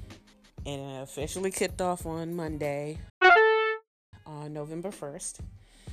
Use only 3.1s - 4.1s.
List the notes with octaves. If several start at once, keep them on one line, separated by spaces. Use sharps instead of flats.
F#4
F5
A4